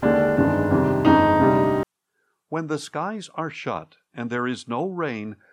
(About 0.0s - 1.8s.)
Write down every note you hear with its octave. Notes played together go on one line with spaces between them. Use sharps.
D#2 D3 G#3 D4
G1 F2 D#3 G#3 D4
F2 C3 D#3 G3
G1 F2 D#3 G#3 D#4
D2 C3 G3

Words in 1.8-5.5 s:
When the skies are shut and there is no rain